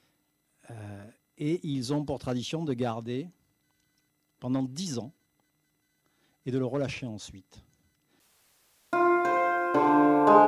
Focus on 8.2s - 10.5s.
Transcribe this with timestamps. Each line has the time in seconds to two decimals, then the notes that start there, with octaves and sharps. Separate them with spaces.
8.93 F4
9.25 C5
9.74 D3
10.27 G#3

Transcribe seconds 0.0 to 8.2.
Euh, et ils ont pour tradition de garder pendant dix ans et de le relâcher ensuite.